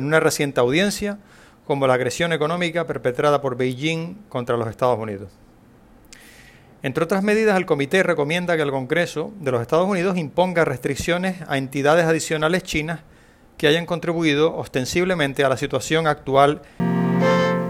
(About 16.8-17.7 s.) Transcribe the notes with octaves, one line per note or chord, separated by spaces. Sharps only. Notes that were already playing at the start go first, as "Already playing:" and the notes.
Already playing: C3 F3 A#3
A4 C5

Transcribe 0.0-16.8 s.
en una reciente audiencia como la agresión económica perpetrada por Beijing contra los Estados Unidos. Entre otras medidas, el comité recomienda que el Congreso de los Estados Unidos imponga restricciones a entidades adicionales chinas que hayan contribuido ostensiblemente a la situación actual